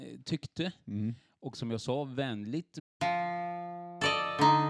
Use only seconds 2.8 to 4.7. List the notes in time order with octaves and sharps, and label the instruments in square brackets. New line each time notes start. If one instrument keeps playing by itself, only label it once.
[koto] F3
A4 D5 D#5
D3 D#4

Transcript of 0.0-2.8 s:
tyckte Mm. och som jag sa vänligt